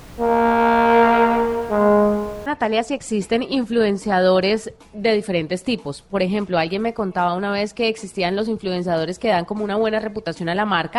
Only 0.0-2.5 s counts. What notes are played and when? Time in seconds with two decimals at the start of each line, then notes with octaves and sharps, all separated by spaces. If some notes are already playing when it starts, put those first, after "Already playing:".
0.20 A#3
1.70 G#3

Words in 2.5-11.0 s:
Natalia, si existen influenciadores de diferentes tipos. Por ejemplo, alguien me contaba una vez que existían los influenciadores que dan como una buena reputación a la marca,